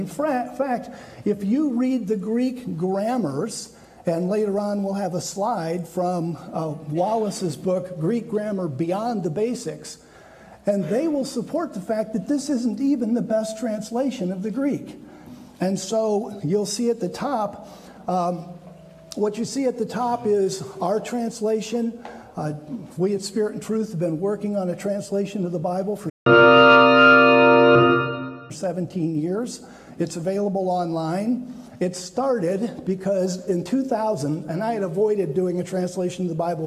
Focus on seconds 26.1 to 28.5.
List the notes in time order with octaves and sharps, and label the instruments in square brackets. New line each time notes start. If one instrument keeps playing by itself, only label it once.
[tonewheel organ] C3 F4 A#4 D5 D#6 F6